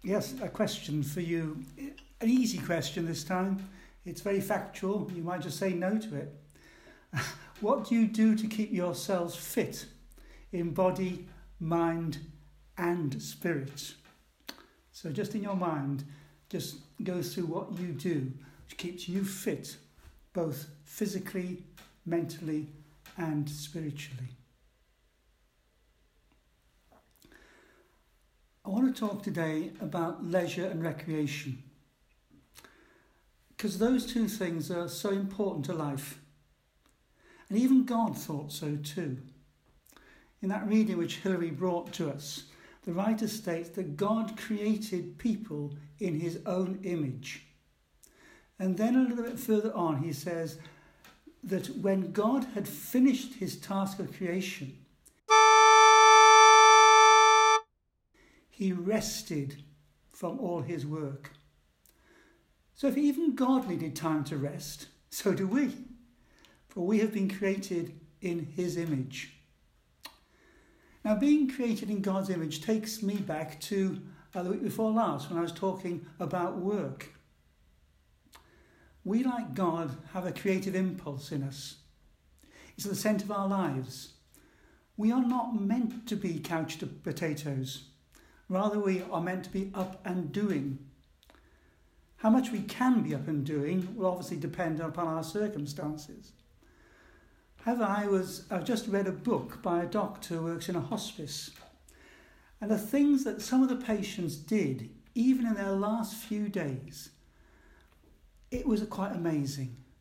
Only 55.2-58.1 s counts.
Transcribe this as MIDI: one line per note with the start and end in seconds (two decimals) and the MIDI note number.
55.30 57.56 69
55.30 57.56 86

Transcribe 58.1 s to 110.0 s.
he rested from all his work. So if even God needed time to rest, so do we. For we have been created in his image. Now, being created in God's image takes me back to uh, the week before last when I was talking about work. We, like God, have a creative impulse in us. It's at the centre of our lives. We are not meant to be couch potatoes. Rather, we are meant to be up and doing. How much we can be up and doing will obviously depend upon our circumstances. However, I was I've just read a book by a doctor who works in a hospice, and the things that some of the patients did, even in their last few days, it was quite amazing.